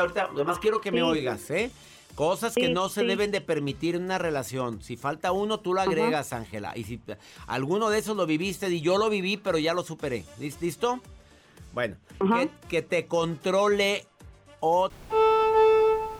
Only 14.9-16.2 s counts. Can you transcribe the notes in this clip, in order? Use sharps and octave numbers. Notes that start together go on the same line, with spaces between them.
A4
A4